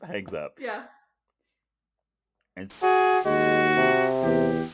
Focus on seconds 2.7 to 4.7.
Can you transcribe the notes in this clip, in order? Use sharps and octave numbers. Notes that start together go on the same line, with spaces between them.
F#4 G#4
D#2 G#3 F#4
C3
E2 G4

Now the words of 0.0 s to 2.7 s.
Hangs up. Yeah. And